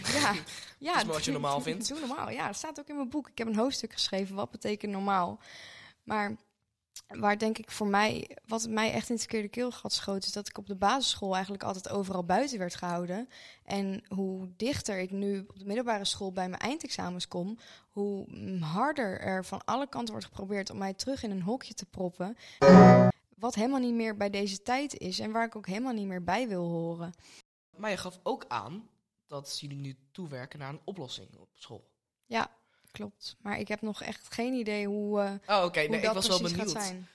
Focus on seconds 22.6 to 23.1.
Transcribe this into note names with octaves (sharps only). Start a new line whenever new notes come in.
C#3
F#3
B2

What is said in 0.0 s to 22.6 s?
ja, ja wat je normaal vindt. Doe normaal. Ja, dat staat ook in mijn boek. Ik heb een hoofdstuk geschreven. Wat betekent normaal? Maar waar denk ik voor mij, wat mij echt in het verkeerde keelgat schoot, is dat ik op de basisschool eigenlijk altijd overal buiten werd gehouden. En hoe dichter ik nu op de middelbare school bij mijn eindexamens kom, hoe harder er van alle kanten wordt geprobeerd om mij terug in een hokje te proppen.